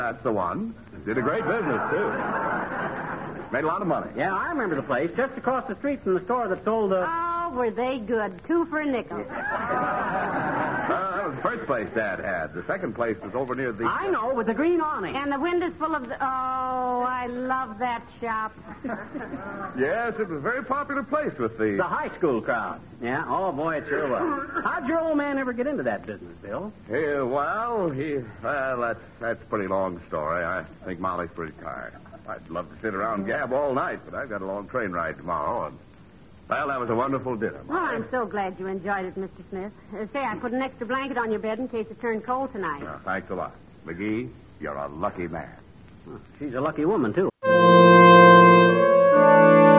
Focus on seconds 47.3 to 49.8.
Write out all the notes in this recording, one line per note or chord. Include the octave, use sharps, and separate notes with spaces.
A2 F3 A#3 C5
C#5
E3 A3 D4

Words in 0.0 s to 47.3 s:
That's the one. Did a great business, too. Made a lot of money. Yeah, I remember the place. Just across the street from the store that sold the... Oh, were they good? Two for a nickel. That was the first place Dad had. The second place was over near the... I know, with the green awning. And the windows full of. The, oh, I love that shop. Yes, it was a very popular place with the... The high school crowd. Yeah, oh, boy, it sure was. How'd your old man ever get into that business, Bill? Yeah, well, he... Well, that's, that's a pretty long story. I think Molly's pretty tired. I'd love to sit around and gab all night, but I've got a long train ride tomorrow, and... Well, that was a wonderful dinner. Well, I'm so glad you enjoyed it, Mr. Smith. Uh, say, I put an extra blanket on your bed in case it turned cold tonight. Uh, thanks a lot. McGee, you're a lucky man. She's a lucky woman, too.